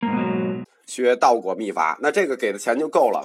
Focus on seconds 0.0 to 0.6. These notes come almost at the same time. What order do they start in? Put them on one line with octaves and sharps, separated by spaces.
A#3 G#2 B2 F#3